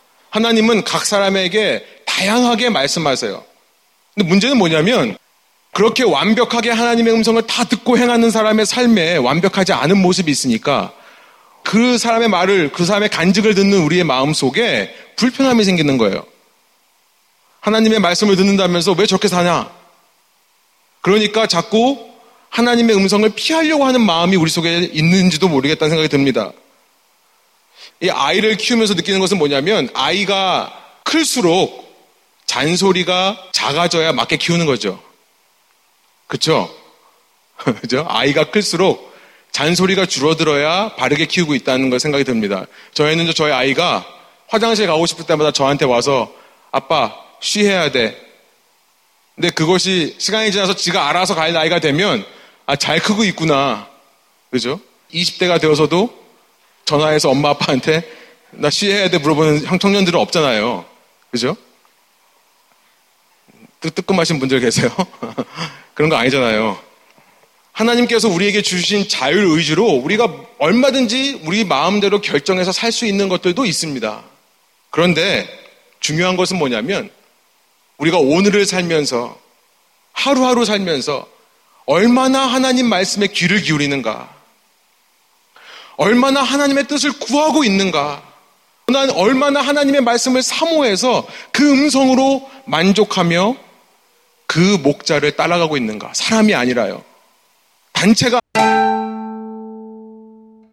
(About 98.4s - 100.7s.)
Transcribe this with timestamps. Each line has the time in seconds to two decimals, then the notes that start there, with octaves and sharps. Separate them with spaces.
98.55 A3 G5